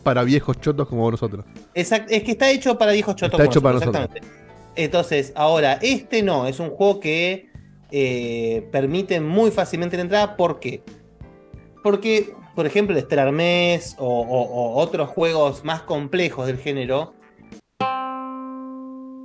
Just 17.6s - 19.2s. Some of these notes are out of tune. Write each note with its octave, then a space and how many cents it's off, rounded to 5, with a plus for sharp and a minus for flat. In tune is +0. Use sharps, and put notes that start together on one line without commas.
C4 +0 D5 +0